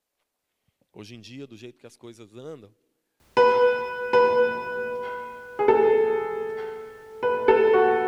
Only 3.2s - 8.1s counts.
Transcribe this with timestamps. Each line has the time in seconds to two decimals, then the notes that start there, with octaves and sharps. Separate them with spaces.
3.37 B4
4.13 B4
5.59 G#4
5.68 A4
7.23 B4
7.48 A4
7.73 F#4